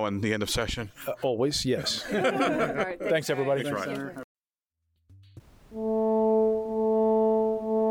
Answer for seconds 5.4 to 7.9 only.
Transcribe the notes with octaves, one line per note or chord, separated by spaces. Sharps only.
A3
A3
A3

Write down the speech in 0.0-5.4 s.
and the end of session? Uh, always, yes. right, thanks, everybody. Thanks, Ryan.